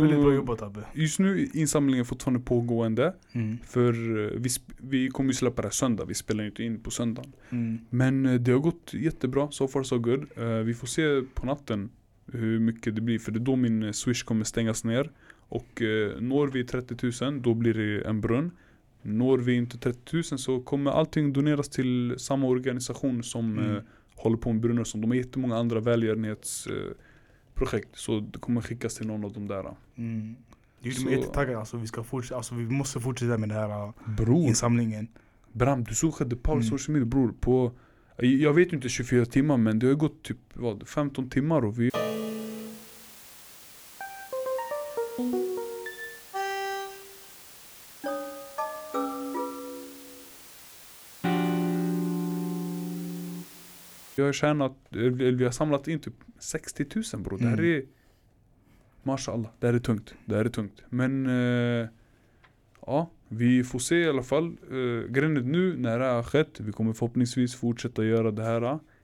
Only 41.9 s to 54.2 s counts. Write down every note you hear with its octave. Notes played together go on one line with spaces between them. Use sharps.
C#3 E3 A3 D5 D#5
G5
C5
C5
A#5
D5
A#4
B3
F#4
A#4
A6
G4
D4 C#5 D#6
D#5 A5 D6
C#4 G#4 B4 D6 E6
F4 G#4 B4
F3 D4 F#4 G4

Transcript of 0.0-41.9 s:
Väldigt bra jobbat Abbe. Just nu är insamlingen fortfarande pågående. Mm. För eh, vi, vi kommer ju släppa det här söndag, vi spelar ju inte in på söndagen. Mm. Men eh, det har gått jättebra, so far so good. Eh, vi får se på natten hur mycket det blir, för det är då min swish kommer stängas ner. Och eh, når vi 30 000, då blir det en brunn. Når vi inte 30 000 så kommer allting doneras till samma organisation som Mm. eh, håller på med brunnar. Som de har jättemånga andra välgörenhetsprojekt. Projekt. så det kommer skickas till någon av de där. Mm. Det gjorde Så- mig jättetaggad alltså, vi ska fortsätta, alltså vi måste fortsätta med den här uh, Bror, insamlingen. Bram, du såg The Power Mm. Social Media bror på Jag vet inte 24 timmar men det har gått typ vad, 15 timmar och vi